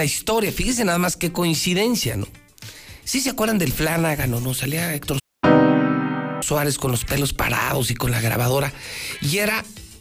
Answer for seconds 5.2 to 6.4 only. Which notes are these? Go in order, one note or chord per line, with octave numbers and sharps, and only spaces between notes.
C3 D#3 G3 B3 D#4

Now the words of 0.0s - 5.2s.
la historia. Fíjense nada más qué coincidencia, ¿no? ¿Sí se acuerdan del Flanagan o no? Salía Héctor